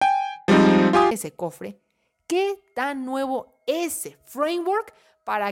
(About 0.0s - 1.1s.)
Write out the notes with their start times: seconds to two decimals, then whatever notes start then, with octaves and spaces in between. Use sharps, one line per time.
0.01 G5 G#5
0.48 F3 G3 G#3 C4 D#4
0.93 F4 G4 G#5 D#6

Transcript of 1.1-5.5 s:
ese cofre. Qué tan nuevo ese framework para